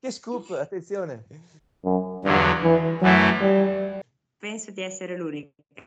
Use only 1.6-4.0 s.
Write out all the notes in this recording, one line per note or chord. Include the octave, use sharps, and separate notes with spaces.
F#2
E2 G2 D3 F#3
E3
F#2 E3 F#3 A3 E4
G3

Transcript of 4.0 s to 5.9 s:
Penso di essere l'unica